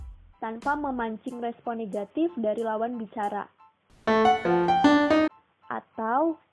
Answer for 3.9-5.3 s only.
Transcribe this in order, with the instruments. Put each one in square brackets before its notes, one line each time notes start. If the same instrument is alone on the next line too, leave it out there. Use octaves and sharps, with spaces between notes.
[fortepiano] A3
F#5
F3
G5
D4
D#4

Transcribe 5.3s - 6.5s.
Atau